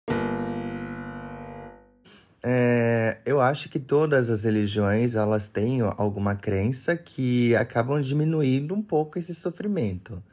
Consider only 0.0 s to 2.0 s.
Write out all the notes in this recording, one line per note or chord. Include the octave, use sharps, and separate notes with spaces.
G1 A#3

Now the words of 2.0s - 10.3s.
é, eu acho que todas as religiões elas têm alguma crença que acabam diminuindo um pouco esse sofrimento.